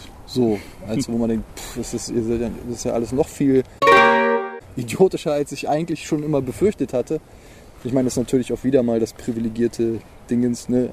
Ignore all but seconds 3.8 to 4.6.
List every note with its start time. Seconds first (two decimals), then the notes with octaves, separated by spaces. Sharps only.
3.82 C#5
3.87 A#4
3.92 G4
3.97 A#3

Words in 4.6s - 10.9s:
idiotischer, als ich eigentlich schon immer befürchtet hatte. Ich meine, das ist natürlich auch wieder mal das privilegierte Dingens, ne?